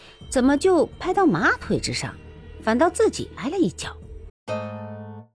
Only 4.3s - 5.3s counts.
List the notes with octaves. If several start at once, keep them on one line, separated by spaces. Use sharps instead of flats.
G#2 A3 A4 D#5